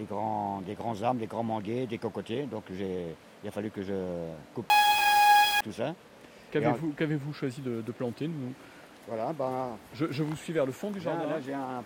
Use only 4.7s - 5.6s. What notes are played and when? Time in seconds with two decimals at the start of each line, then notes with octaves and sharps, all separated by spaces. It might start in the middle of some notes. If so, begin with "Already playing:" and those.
Already playing: G#5
5.00 G#5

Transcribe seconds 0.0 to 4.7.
grands, des grands arbres, des grands manguiers, des cocotiers. Donc il a fallu que je coupe